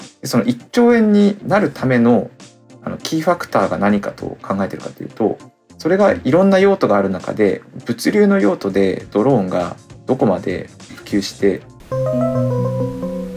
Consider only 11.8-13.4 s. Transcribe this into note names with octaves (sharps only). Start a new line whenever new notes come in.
C3 C5
D#5
B3
E5
B2 C5
B4
F#3
C5
C4 B4
F#3 C5